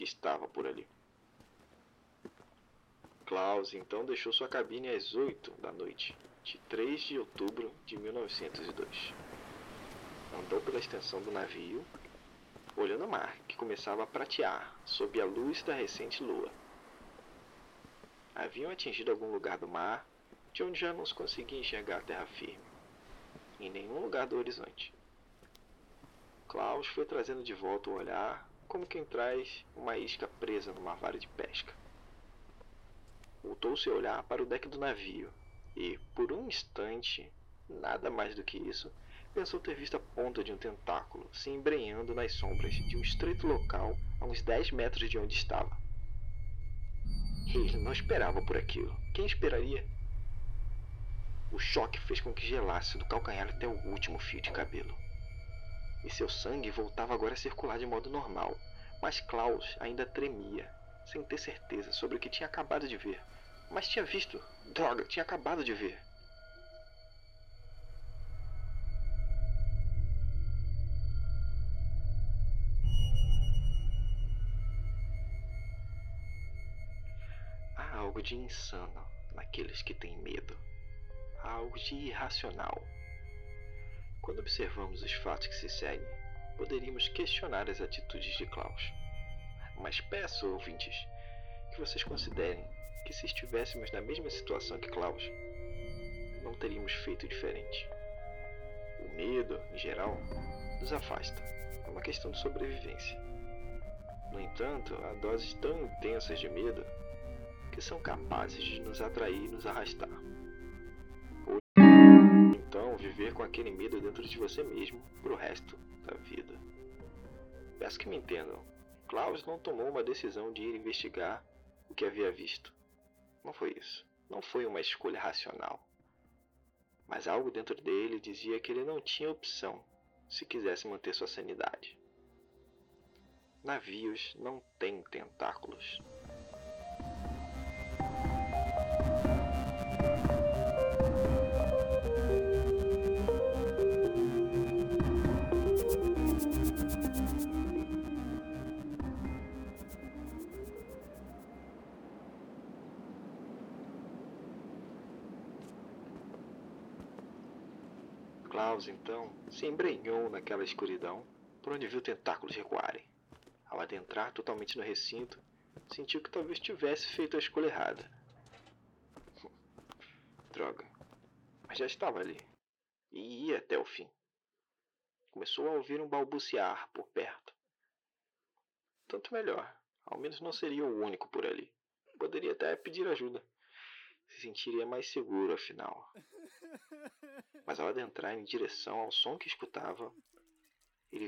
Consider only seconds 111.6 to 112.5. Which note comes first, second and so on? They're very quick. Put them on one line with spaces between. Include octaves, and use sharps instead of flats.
G3 C#4 D#4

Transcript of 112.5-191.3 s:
então viver com aquele medo dentro de você mesmo para o resto da vida. Peço que me entendam. Klaus não tomou uma decisão de ir investigar o que havia visto. Não foi isso. Não foi uma escolha racional. Mas algo dentro dele dizia que ele não tinha opção se quisesse manter sua sanidade. Navios não têm tentáculos. Klaus, então, se embrenhou naquela escuridão por onde viu tentáculos recuarem. Ao adentrar totalmente no recinto, sentiu que talvez tivesse feito a escolha errada. Droga. Mas já estava ali. E ia até o fim. Começou a ouvir um balbuciar por perto. Tanto melhor. Ao menos não seria o único por ali. Poderia até pedir ajuda se sentiria mais seguro, afinal. Mas ao adentrar em direção ao som que escutava, ele